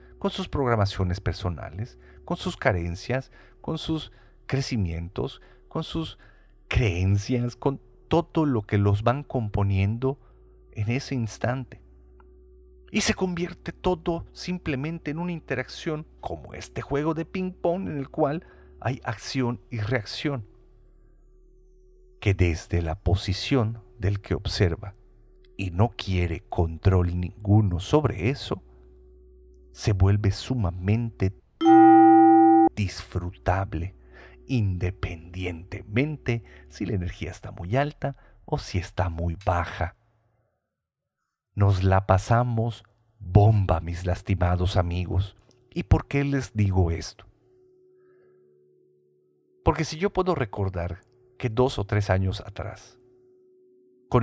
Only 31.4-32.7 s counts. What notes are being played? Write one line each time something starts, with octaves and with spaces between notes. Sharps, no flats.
E4 G5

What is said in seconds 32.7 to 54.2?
disfrutable independientemente si la energía está muy alta o si está muy baja. Nos la pasamos bomba, mis lastimados amigos. ¿Y por qué les digo esto? Porque si yo puedo recordar que dos o tres años atrás, con